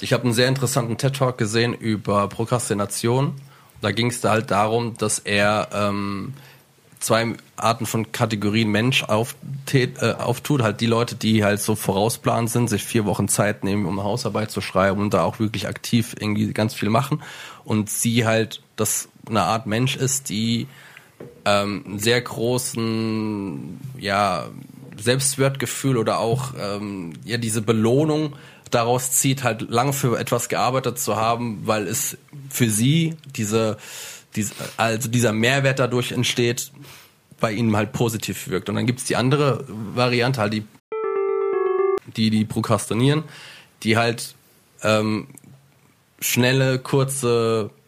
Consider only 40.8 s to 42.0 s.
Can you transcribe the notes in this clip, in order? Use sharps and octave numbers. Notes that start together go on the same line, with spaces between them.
A4
G4
G4
A4
G4
F#4
F#4
G4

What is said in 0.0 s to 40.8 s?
Ich habe einen sehr interessanten TED-Talk gesehen über Prokrastination. Da ging es da halt darum, dass er ähm, zwei Arten von Kategorien Mensch auftät, äh, auftut. Halt die Leute, die halt so vorausplan sind, sich vier Wochen Zeit nehmen, um Hausarbeit zu schreiben und da auch wirklich aktiv irgendwie ganz viel machen. Und sie halt, das eine Art Mensch ist, die ähm, einen sehr großen, ja, Selbstwertgefühl oder auch ähm, ja diese Belohnung daraus zieht, halt lang für etwas gearbeitet zu haben, weil es für sie diese, diese also dieser Mehrwert dadurch entsteht, bei ihnen halt positiv wirkt. Und dann gibt's die andere Variante, halt die,